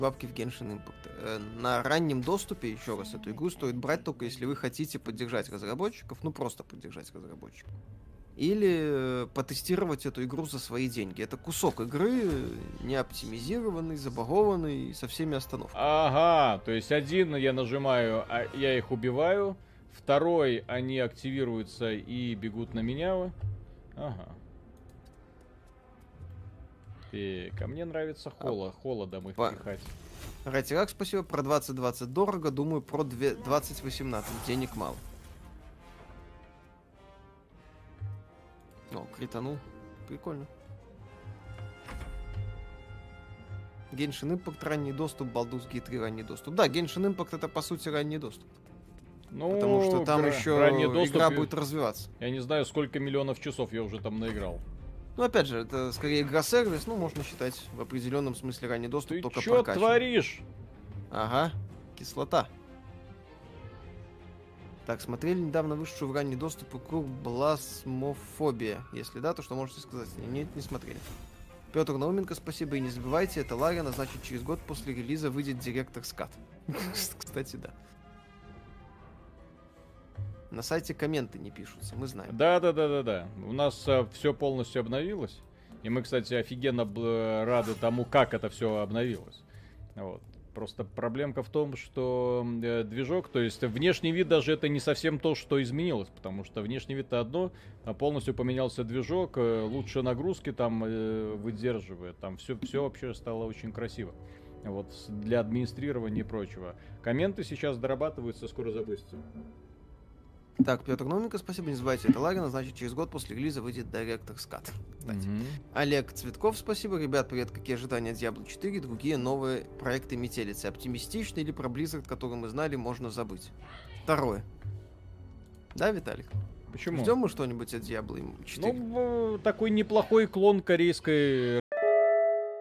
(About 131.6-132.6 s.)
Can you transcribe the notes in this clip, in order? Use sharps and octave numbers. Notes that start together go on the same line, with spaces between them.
D5
E5
G#4
E5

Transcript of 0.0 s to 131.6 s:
бабки в Genshin Impact? Э, На раннем доступе, еще раз, эту игру стоит брать только если вы хотите поддержать разработчиков, ну просто поддержать разработчиков. Или э, потестировать эту игру за свои деньги. Это кусок игры, не оптимизированный, забагованный, со всеми остановками. Ага, то есть один я нажимаю, а я их убиваю. Второй, они активируются и бегут на меня. Ага. Так, а мне нравится холо, холодом их Па- пихать. Ратирак, спасибо. Про 2020 дорого, думаю, про две- 2018 денег мало. О, кританул. Прикольно. Genshin Impact ранний доступ, Baldur's Gate 3 ранний доступ. Да, Genshin Impact это по сути ранний доступ. Ну, Потому что там ра- еще игра будет развиваться. Я не знаю, сколько миллионов часов я уже там наиграл. Ну, опять же, это скорее игра-сервис, ну, можно считать в определенном смысле ранний доступ, Ты только чё прокачанный. творишь? Ага, кислота. Так, смотрели недавно вышедшую в ранний доступ игру Бласмофобия. Если да, то что можете сказать? Нет, не смотрели. Петр Науменко, спасибо. И не забывайте, это Ларина, значит, через год после релиза выйдет директор скат. Кстати, да. На сайте комменты не пишутся, мы знаем. Да, да, да, да, да. У нас все полностью обновилось. И мы, кстати, офигенно бл- рады тому, как это все обновилось. Вот. Просто проблемка в том, что э, движок, то есть внешний вид даже это не совсем то, что изменилось, потому что внешний вид это одно, а полностью поменялся движок, э, лучше нагрузки там э, выдерживает, там все, все вообще стало очень красиво. Вот для администрирования и прочего. Комменты сейчас дорабатываются, скоро запустим. Так, Петр Науменко, спасибо. Не забывайте, это Ларина, значит, через год после релиза выйдет директор скат. Кстати. Олег Цветков, спасибо. Ребят, привет. Какие ожидания от Diablo 4 и другие новые проекты метелицы? Оптимистичны или про Blizzard, который мы знали, можно забыть? Второе. Да, Виталик? Почему? Ждем мы что-нибудь от Diablo 4? Ну, в- такой неплохой клон корейской